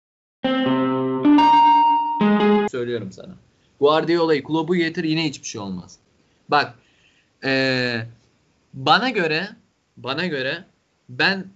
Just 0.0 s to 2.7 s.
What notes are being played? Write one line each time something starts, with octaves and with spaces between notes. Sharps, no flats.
C4
C3
D4
A#5
G#3
G#4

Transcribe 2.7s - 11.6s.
söylüyorum sana. Guardiola'yı, Klopp'u getir yine hiçbir şey olmaz. Bak eee, bana göre bana göre ben